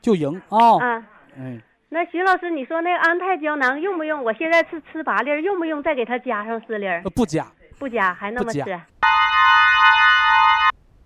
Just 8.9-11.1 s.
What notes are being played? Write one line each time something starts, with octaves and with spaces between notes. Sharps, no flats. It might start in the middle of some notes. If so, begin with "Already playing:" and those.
A5 A#5 C6 D#6 F#6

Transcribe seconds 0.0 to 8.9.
就赢啊！啊。哎，那徐老师，你说那安泰胶囊用不用？我现在是吃八粒儿，用不用再给它加上四粒儿？呃不加，不加，还那么加吃